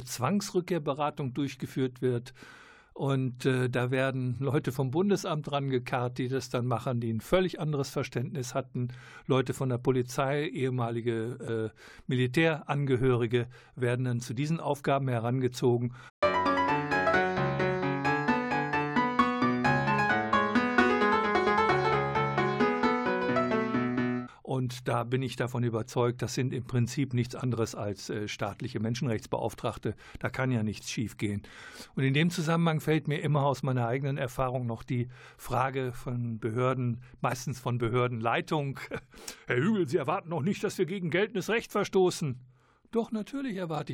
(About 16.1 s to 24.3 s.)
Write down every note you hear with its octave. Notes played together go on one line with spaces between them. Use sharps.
F#2 D5
B5
C#4 D6
B5
D3 A5
F#2 G#5
E5
F#3 F#5
C#2
F#3
C#3
D3 G#5
B3 A5
D3 G#5
D3 A5
B3 B5
B3 C#6
B2 D6
C#2 G#5
G#3 A5
G#5
A2 F#5
G#3 C#5
B3
B3 F#4
G#4
G#3 G#4
A4
G#3 G#4
F#4
G#3 G#4
A4
C#2 F#4
A4
C#2 G#4
C#2 A4
G#3 F#4
B3 G#4
B3 A4
F#3 B4
B4
B2
E5
A3
B2
B2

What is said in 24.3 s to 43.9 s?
Und da bin ich davon überzeugt, das sind im Prinzip nichts anderes als äh, staatliche Menschenrechtsbeauftragte. Da kann ja nichts schiefgehen. Und in dem Zusammenhang fällt mir immer aus meiner eigenen Erfahrung noch die Frage von Behörden, meistens von Behördenleitung. Herr Hügel, Sie erwarten noch nicht, dass wir gegen gegen geltendes Recht verstoßen. Doch, natürlich erwarte